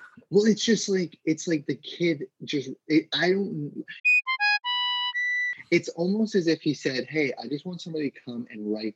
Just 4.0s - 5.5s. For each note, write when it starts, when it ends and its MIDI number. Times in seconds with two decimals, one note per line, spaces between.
4.05 4.19 99
4.27 4.35 84
4.39 4.56 80
4.64 5.12 83
5.14 5.51 95